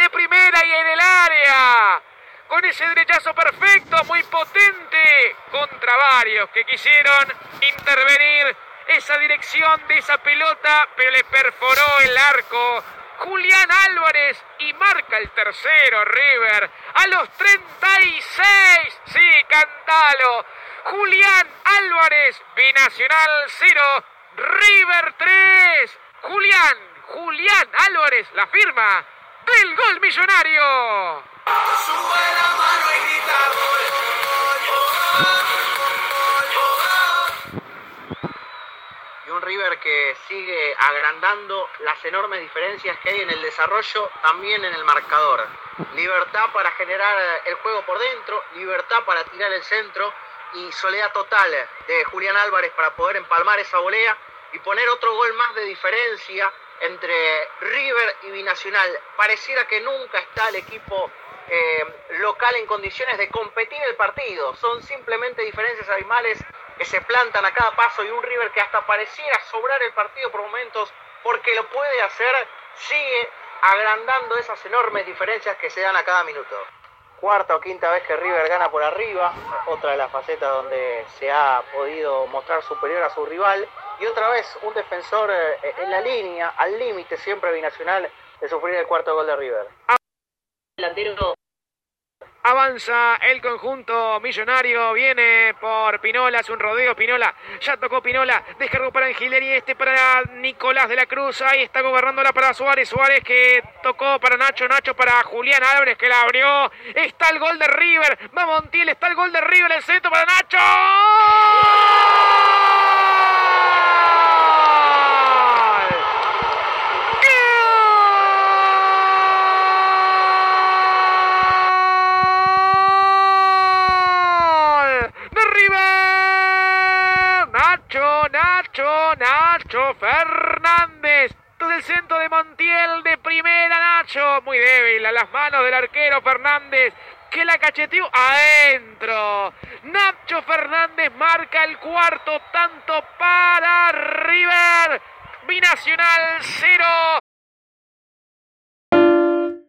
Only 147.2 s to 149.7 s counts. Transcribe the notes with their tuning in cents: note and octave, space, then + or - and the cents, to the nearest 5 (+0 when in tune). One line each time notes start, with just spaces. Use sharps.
D4 +0 F4 -25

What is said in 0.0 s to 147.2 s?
y en el área. Con ese derechazo perfecto, muy potente, contra varios que quisieron intervenir esa dirección de esa pelota, pero le perforó el arco. Julián Álvarez y marca el tercero River a los 36. Sí, cantalo. Julián Álvarez, Binacional 0, River 3. Julián, Julián Álvarez, la firma el gol millonario. Y un River que sigue agrandando las enormes diferencias que hay en el desarrollo, también en el marcador. Libertad para generar el juego por dentro, libertad para tirar el centro y soledad total de Julián Álvarez para poder empalmar esa volea y poner otro gol más de diferencia entre River y Binacional. Pareciera que nunca está el equipo eh, local en condiciones de competir el partido. Son simplemente diferencias abismales que se plantan a cada paso y un River que hasta pareciera sobrar el partido por momentos porque lo puede hacer, sigue agrandando esas enormes diferencias que se dan a cada minuto. Cuarta o quinta vez que River gana por arriba, otra de las facetas donde se ha podido mostrar superior a su rival y otra vez un defensor eh, en la línea, al límite siempre binacional de sufrir el cuarto gol de River. Avanza el conjunto millonario, viene por Pinola, hace un rodeo, Pinola, ya tocó Pinola, descargó para Angileri, este para Nicolás de la Cruz, ahí está gobernándola para Suárez, Suárez que tocó para Nacho, Nacho para Julián Álvarez que la abrió, está el gol de River, va Montiel, está el gol de River, el centro para Nacho. Nacho Fernández. Todo el centro de Montiel de primera, Nacho. Muy débil a las manos del arquero Fernández. Que la cacheteó adentro. Nacho Fernández marca el cuarto tanto para River. Binacional 0.